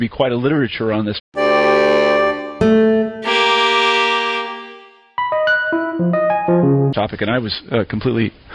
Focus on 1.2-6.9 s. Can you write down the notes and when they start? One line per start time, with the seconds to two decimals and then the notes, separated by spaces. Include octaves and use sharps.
1.37 D2 G4 D5
2.61 A3
3.25 A#3 G4
5.18 B5
5.32 D#5
5.47 F#6
5.72 E4
5.99 F3
6.13 D#5
6.30 G#5
6.48 F3
6.63 C#3